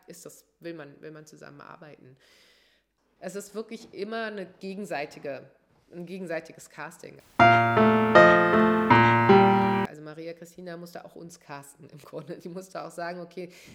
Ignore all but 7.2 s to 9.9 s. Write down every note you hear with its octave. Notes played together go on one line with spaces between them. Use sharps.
A#2 F5
A3
F3 D#5
A3
A#2
G3